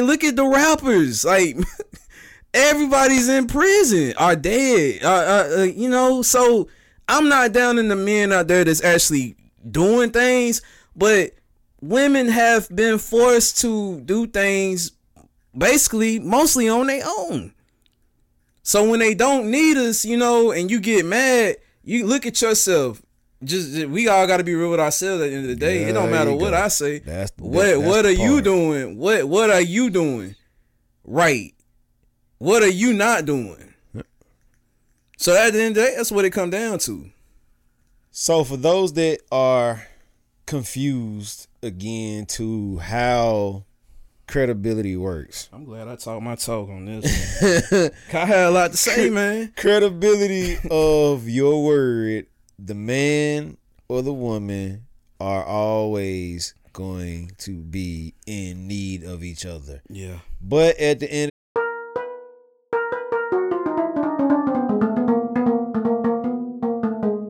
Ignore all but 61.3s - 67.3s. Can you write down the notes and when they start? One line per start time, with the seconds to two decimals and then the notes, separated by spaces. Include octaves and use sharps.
61.56 A#4
61.96 B4
62.73 A#4
62.92 B4
63.12 A#4
63.32 F#4
63.51 F4
63.66 D#4
63.77 E4
63.96 D4
64.03 D#4
64.19 C#4
64.30 D4
64.47 C4
64.55 B3
64.69 G#3
64.81 A3
64.96 B3
65.08 A#3
65.36 B3
65.46 A#3
65.75 A3
65.85 A#3
66.04 A#3
66.24 B3
66.63 A#3
66.83 A3
67.03 G#3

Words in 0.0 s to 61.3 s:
look at the rappers. Like, everybody's in prison, are dead. Uh, uh, uh, you know, so I'm not down in the men out there that's actually doing things, but women have been forced to do things basically mostly on their own. So when they don't need us, you know, and you get mad, you look at yourself. Just we all got to be real with ourselves at the end of the day. it don't matter what go. I say. That's- what that's what are you doing? What what are you doing? Right. What are you not doing? So at the end of the day, that's what it come down to. So for those that are confused again to how credibility works. I'm glad I talked my talk on this. I had a lot to say, man. credibility of your word, the man or the woman are always going to be in need of each other. Yeah. But at the end